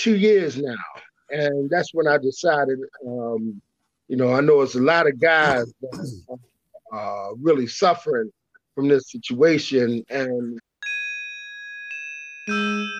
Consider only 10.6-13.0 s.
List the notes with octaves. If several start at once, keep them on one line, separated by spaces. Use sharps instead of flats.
G#6 D#7
E7
G#3 E6 G6 D#7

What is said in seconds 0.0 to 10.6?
two years now, and that's when I decided. Um, you know, I know it's a lot of guys that are uh, really suffering from this situation, and